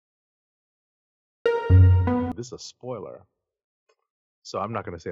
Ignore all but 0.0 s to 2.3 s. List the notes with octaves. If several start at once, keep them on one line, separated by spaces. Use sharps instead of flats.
A#4
F#2
B3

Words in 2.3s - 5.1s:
this is a spoiler. So I'm not going to say